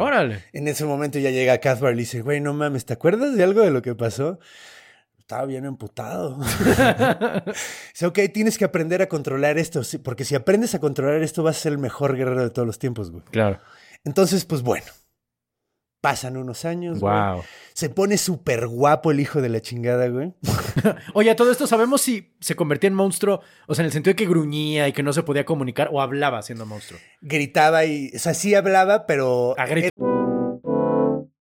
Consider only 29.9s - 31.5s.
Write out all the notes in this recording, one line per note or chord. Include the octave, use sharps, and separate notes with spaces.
C2 B2 G3 B3 B4
F2 D3 A3 C4 B4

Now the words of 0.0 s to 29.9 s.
Órale. En ese momento ya llega Cathbar y le dice, güey, no mames, ¿te acuerdas de algo de lo que pasó? Estaba bien emputado. Dice, ok, tienes que aprender a controlar esto, porque si aprendes a controlar esto vas a ser el mejor guerrero de todos los tiempos, güey. Claro. Entonces, pues bueno, pasan unos años, güey. Wow. Se pone súper guapo el hijo de la chingada, güey. Oye, a todo esto sabemos si se convertía en monstruo, o sea, en el sentido de que gruñía y que no se podía comunicar o hablaba siendo monstruo. Gritaba y, o sea, sí hablaba, pero A gritos.